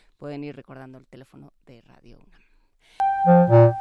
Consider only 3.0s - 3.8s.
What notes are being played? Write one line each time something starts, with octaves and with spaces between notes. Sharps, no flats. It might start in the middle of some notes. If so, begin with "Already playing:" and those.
Already playing: G5
F3
A#2